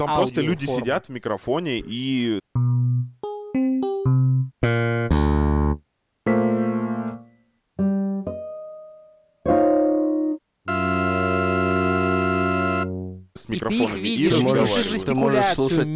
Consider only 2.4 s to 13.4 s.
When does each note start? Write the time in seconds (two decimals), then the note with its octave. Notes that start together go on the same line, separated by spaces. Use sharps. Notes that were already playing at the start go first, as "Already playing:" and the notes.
2.55 B2
3.23 G#4
3.55 C4
3.83 G4
4.06 C3
4.63 A#2
5.11 D2
6.26 A#2 A3 A#3 F4 C5 B6
7.79 G3
8.27 D#5
9.45 D#4 F4 C5 C#5
10.68 F#2 F4 E5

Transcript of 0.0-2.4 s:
Там просто люди аудиоформа. сидят в микрофоне и